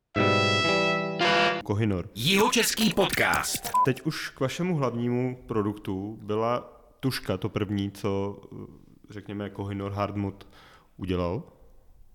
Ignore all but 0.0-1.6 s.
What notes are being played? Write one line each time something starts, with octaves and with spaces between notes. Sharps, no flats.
G#2 B2 G3 E5
E3 G3
A#3 F4 B4